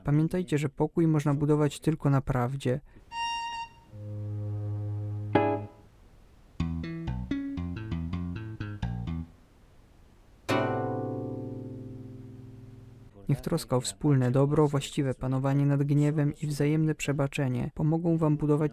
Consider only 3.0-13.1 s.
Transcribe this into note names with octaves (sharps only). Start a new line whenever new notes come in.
A#5
G#2
D4 E4 G#4
E2
E3
B1
C#4
F2
A2
E2
F2
A2
G#2
A#1
E2
A2 C3 B3 D4 F#4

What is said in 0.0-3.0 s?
Pamiętajcie, że pokój można budować tylko na prawdzie.